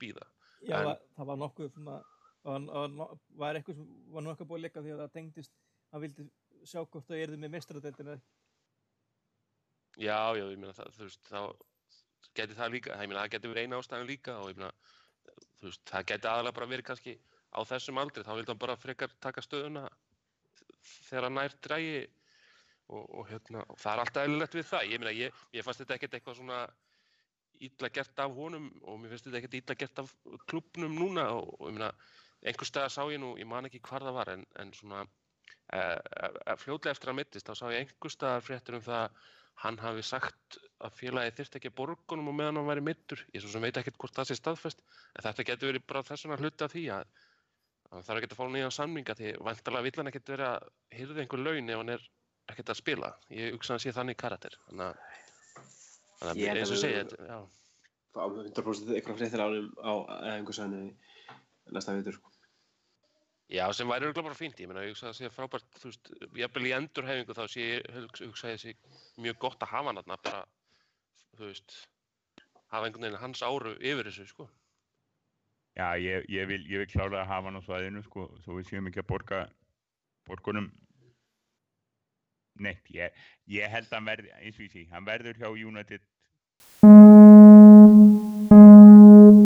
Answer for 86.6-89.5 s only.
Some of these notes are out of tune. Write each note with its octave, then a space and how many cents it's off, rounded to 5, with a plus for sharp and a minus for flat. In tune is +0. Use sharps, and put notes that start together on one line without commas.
G#3 +20
G#3 +5